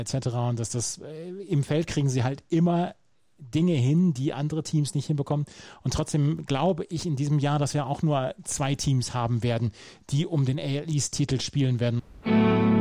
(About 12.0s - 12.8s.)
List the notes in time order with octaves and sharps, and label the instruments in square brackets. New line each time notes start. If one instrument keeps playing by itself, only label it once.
[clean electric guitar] A2 F#3 B3 [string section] A3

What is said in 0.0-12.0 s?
etc. Und dass das äh, im Feld kriegen sie halt immer Dinge hin, die andere Teams nicht hinbekommen. Und trotzdem glaube ich in diesem Jahr, dass wir auch nur zwei Teams haben werden, die um den AL East Titel spielen werden.